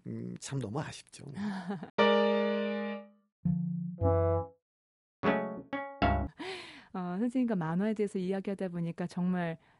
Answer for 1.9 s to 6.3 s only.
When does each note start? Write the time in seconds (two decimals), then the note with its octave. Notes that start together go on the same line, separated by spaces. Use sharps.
1.98 G#3 A#4 D5
3.45 D3 F3
4.01 F#2 E3 C#4
5.23 C#3 F#3 G#3 A3 C#4
5.73 C#4
6.02 C#2 G2 C#4 E5 F5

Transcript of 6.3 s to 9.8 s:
어, 선생님과 만화에 대해서 이야기하다 보니까 정말